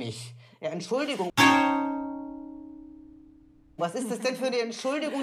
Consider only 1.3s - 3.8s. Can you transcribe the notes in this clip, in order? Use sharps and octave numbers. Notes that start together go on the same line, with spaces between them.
C#4 D#4 C5 C#5 G5 A5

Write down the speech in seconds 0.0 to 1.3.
mich. Ja, Entschuldigung,